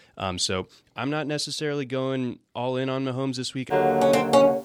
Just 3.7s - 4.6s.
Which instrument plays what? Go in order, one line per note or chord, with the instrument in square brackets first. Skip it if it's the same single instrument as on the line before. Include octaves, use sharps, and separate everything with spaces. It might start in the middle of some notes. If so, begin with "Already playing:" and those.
Already playing: [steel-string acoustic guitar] D#2 D3 F#3 A#3
C#4
C4
C#4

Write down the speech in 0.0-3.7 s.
Um, so I'm not necessarily going all in on Mahomes this week.